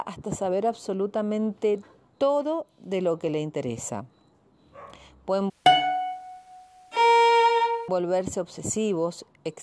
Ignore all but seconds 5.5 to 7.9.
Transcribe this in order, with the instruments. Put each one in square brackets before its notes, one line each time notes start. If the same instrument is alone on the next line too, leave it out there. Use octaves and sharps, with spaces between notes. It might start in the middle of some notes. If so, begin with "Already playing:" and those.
[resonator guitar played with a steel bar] F#5
[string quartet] A#4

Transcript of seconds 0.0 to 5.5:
hasta saber absolutamente todo de lo que le interesa. Pueden